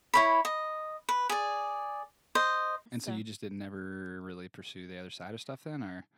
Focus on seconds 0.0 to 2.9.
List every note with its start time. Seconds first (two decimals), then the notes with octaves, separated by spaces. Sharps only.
0.14 E4 C#5 B5
0.45 D#5
1.09 B4
1.29 G#4 D5
2.35 C5 D#5